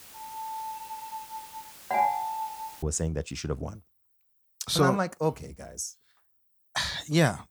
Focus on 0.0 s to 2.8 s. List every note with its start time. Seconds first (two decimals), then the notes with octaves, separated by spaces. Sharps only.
0.14 A5
1.91 F#5 G#5 A5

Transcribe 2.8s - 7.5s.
were saying that she should have won. So So I'm like, okay, guys. yeah,